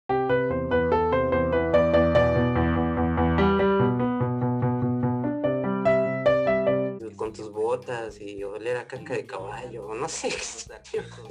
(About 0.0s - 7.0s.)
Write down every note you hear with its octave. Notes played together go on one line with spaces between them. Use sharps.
C3 G4
C3 B4
E2 C5
E2 B4
E2 A4
C3 C5
E2 C5
E3 B4
E2 D5
E2 D5
B2 D5
B2
E2
E2
E2
E2
G3
G3
B2
B3
B2
B2
B2
B2
B2
D4
C3 D5
G3
C3 E5
C3
C3 D5
G3 E5
C3 D5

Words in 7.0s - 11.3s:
con tus botas y oler a caca de caballo, no sé,